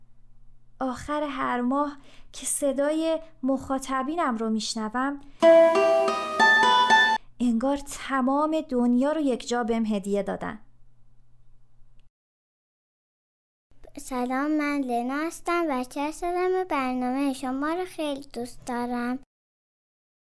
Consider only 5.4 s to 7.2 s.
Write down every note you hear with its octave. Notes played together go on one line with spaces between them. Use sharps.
E4
G4
D#5
A5
B4
A5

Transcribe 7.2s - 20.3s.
انگار تمام دنیا رو یک جا بهم هدیه دادن. سلام من لنا هستم و چه شدم برنامه شما رو خیلی دوست دارم